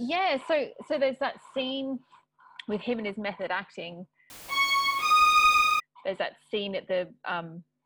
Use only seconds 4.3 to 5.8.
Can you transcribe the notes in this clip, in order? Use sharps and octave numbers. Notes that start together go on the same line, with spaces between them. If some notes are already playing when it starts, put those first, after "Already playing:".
C#6
D#6